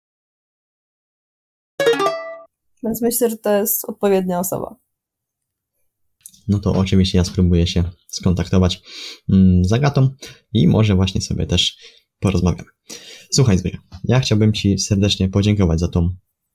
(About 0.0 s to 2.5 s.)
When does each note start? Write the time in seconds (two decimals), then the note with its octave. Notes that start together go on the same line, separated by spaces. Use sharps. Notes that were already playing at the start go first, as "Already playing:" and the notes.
1.80 C#5
1.86 A#4
1.93 C#4
1.99 G4
2.06 E5